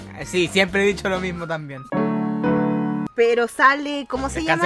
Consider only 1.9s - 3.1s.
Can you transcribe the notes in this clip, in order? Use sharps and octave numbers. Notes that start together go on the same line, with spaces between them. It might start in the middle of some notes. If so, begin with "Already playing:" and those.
D3 F#3 A3 C#5
D3 F#3 A3 B4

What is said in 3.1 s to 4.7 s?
Pero sale, ¿cómo se llama?